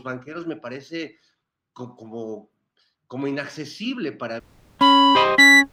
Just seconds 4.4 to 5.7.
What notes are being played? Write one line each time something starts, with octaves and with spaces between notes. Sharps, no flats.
C#4 B5
G4 C5 D#5
C#4 B6